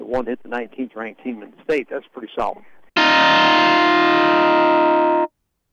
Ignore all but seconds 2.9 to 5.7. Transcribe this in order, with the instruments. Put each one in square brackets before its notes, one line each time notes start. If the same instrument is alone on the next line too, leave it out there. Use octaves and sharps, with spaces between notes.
[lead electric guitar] D#4 F4